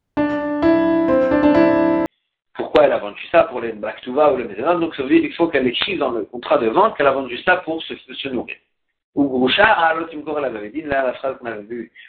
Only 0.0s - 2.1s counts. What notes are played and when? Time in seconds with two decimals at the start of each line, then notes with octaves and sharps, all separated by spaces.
0.17 D4
0.62 E4
1.08 C4
1.31 D4
1.43 D4
1.55 E4